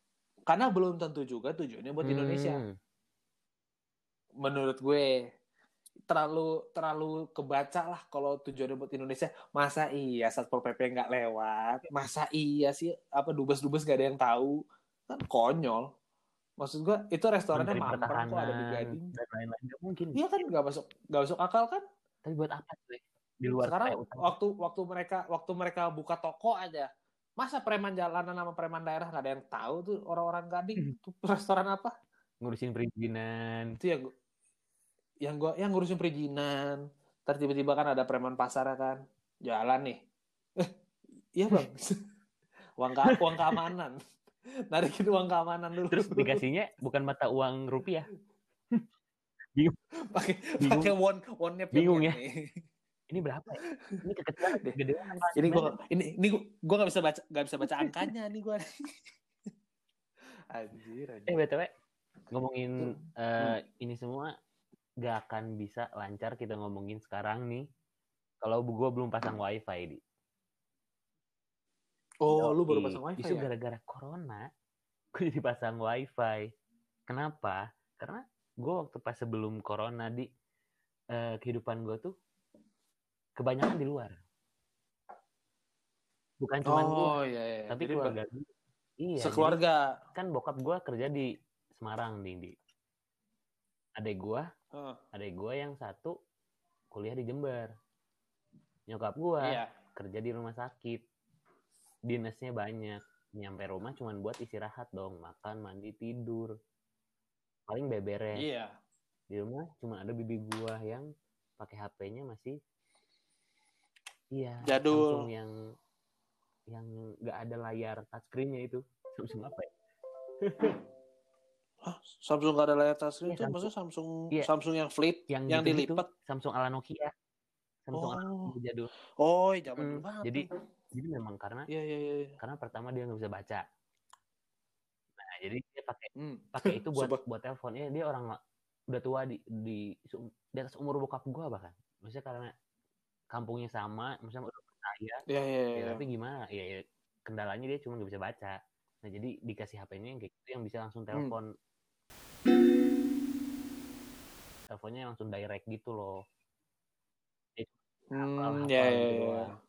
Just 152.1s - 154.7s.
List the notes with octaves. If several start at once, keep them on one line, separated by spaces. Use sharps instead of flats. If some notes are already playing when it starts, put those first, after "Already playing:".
B3 C#4 D4 F4 B4 F#5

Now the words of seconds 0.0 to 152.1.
karena belum tentu juga tujuannya buat hmm. Indonesia menurut gue terlalu terlalu kebaca lah kalau tujuannya buat Indonesia masa iya satpol pp nggak lewat masa iya sih apa dubes dubes gak ada yang tahu kan konyol Maksud gua itu restorannya mampir kok ada di Gading. Dan lain-lain mungkin. Iya kan nggak masuk nggak masuk akal kan? Tapi buat apa sih? Di luar Sekarang waktu waktu mereka waktu mereka buka toko aja. Masa preman jalanan sama preman daerah nggak ada yang tahu tuh orang-orang Gading hmm. tuh restoran apa? Ngurusin perizinan. Itu yang yang gua yang ngurusin perizinan. Terus tiba-tiba kan ada preman pasar kan. Jalan nih. Eh, iya bang. uang, ke uang keamanan narikin uang keamanan dulu. Terus dikasihnya bukan mata uang rupiah. bingung. Pakai pakai won wonnya bingung ya. Ini berapa ya? Ini kekecilan deh. Gede Ini gua ini ini gua nggak bisa baca nggak bisa baca angkanya nih gua. anjir, anjir. Eh btw ngomongin hmm. uh, ini semua gak akan bisa lancar kita ngomongin sekarang nih kalau gue belum pasang wifi di Oh, Yoi. lu baru pasang wifi Itu ya? gara-gara corona, gue jadi pasang wifi. Kenapa? Karena gue waktu pas sebelum corona di uh, kehidupan gue tuh kebanyakan di luar. Bukan cuma oh, gue, iya, iya. tapi jadi keluarga gue. Iya. Sekeluarga. Kan bokap gue kerja di Semarang, di, di. Adek gue, uh. adek gue yang satu kuliah di Jember. Nyokap gue iya. kerja di rumah sakit dinasnya banyak nyampe rumah cuman buat istirahat dong makan mandi tidur paling beberes iya di rumah cuma ada bibi gua yang pakai HP-nya masih iya jadul. Samsung yang yang nggak ada layar touchscreen-nya itu. Samsung apa ya? Hah, Samsung gak ada layar touchscreen iya, itu maksudnya Samsung. Iya. Samsung yang flip yang, yang gitu dilipat? Samsung ala Nokia. Samsung oh. ala jadul. Oh zaman hmm, banget. jadi jadi memang karena yeah, yeah, yeah. karena pertama dia nggak bisa baca. Nah jadi dia pakai hmm. pakai itu buat buat telepon. Ya dia orang udah tua di di di atas umur bokap gua bahkan. Maksudnya karena kampungnya sama maksudnya udah percaya yeah, yeah, yeah. ya, tapi gimana ya, ya kendalanya dia cuma nggak bisa baca nah jadi dikasih HP-nya yang kayak gitu yang bisa langsung telepon hmm.